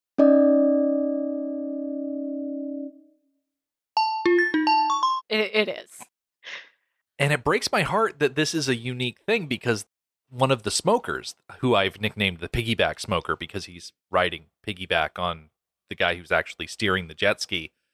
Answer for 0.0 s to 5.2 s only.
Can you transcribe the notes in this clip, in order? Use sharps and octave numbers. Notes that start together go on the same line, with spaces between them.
C#4 D#4 D5 D#5
A5
F4
A6
D#4
A5
C#6
C6